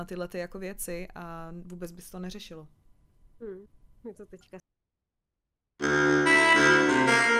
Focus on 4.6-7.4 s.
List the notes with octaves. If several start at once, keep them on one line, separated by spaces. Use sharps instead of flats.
D2
E4
D2
C3
A#3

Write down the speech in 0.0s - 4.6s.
tyhle ty jako věci a vůbec by se to neřešilo. Hmm. Mě to teďka